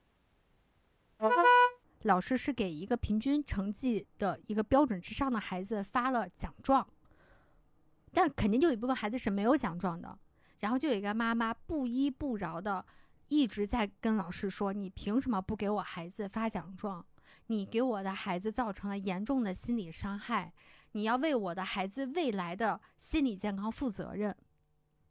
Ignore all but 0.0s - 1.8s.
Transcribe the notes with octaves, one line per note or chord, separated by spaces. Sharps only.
A3
B4
F4
B4